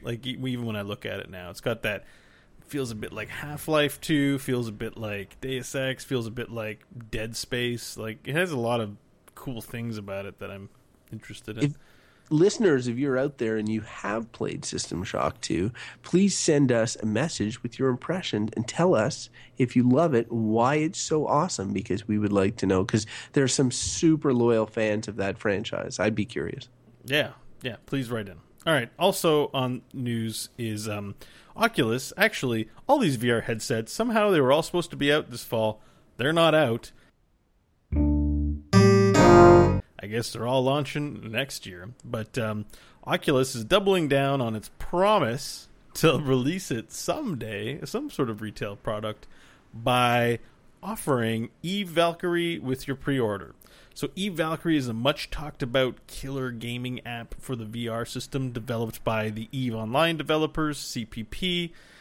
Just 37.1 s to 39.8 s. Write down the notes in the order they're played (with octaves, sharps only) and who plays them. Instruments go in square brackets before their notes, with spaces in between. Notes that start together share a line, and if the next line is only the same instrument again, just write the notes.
[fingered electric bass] D2 D4
[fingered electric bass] A2 [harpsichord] G3
[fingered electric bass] F#1 D4 [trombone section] A#2 F3 [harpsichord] C#3 D#4